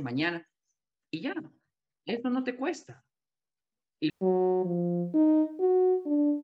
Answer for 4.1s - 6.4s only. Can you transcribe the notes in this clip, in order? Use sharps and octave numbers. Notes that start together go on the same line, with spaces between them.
F#3
F3
D#4
F#4
D4